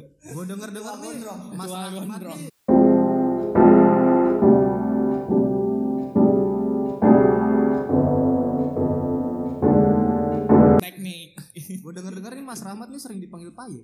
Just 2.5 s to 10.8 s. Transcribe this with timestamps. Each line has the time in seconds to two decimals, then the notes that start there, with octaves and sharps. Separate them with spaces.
2.68 C2 C3 F3 G#3 C4
3.55 C2 C3 F3 G#3 C4
4.42 D2 C3 G3 D4 G4
5.28 D2 C3 G3 D4 G4
6.15 D2 C3 G3 D4 G#4
7.02 D2 C3 G3 D4 G#4
7.89 G1 F2 D3
8.75 G1 F2 D3
9.61 F1 D#2 D3 G#3 D4
10.49 F1 D#2 D3 G#3 D4